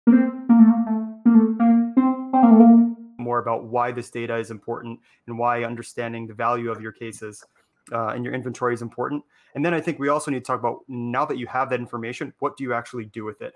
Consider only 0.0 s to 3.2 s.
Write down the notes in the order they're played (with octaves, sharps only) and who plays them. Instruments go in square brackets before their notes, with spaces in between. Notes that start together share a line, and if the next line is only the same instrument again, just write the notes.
[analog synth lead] A#3
C4
A#3
A3
A#3
A3
A#3
A3
A#3
C4
C4
A#3
A3
A#3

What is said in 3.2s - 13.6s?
more about why this data is important and why understanding the value of your cases uh, and your inventory is important. And then I think we also need to talk about now that you have that information, what do you actually do with it?